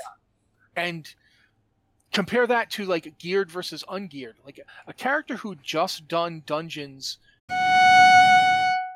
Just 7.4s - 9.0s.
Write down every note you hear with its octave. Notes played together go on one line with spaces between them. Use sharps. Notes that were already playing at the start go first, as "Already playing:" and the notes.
F#5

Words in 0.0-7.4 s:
Yeah. And compare that to like geared versus ungeared. Like a character who just done dungeons